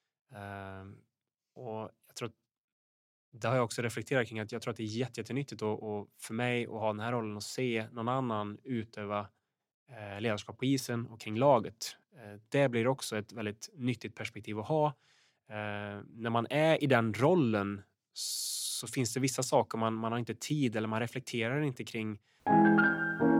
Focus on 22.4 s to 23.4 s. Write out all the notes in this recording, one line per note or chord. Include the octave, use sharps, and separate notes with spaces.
E3 G#3 C4 G#5
G6
F6
G6
E3 A#3 C#4